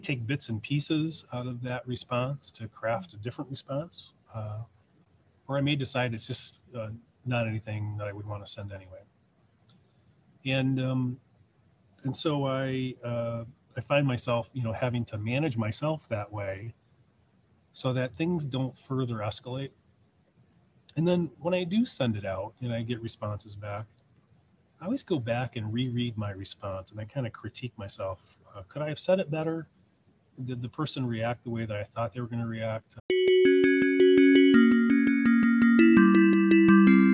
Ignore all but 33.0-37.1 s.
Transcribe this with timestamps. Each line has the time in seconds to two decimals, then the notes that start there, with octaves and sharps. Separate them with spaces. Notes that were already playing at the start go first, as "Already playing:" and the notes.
33.10 F#4
33.28 F#4
33.45 C#4
33.64 C#4
33.82 C#4
34.00 F#4
34.18 C#4
34.35 F#4
34.54 A#3
34.71 A#3
34.90 C#4
35.07 C#4
35.26 A#3
35.43 A#3
35.62 A#3
35.79 E4
35.97 G3
36.15 E4
36.33 E4
36.51 E4
36.68 G3
36.87 C4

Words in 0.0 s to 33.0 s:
take bits and pieces out of that response to craft a different response, uh, or I may decide it's just uh, not anything that I would want to send anyway. And um, and so I uh, I find myself you know having to manage myself that way, so that things don't further escalate. And then when I do send it out and I get responses back, I always go back and reread my response and I kind of critique myself. Uh, could I have said it better? Did the person react the way that I thought they were going to react to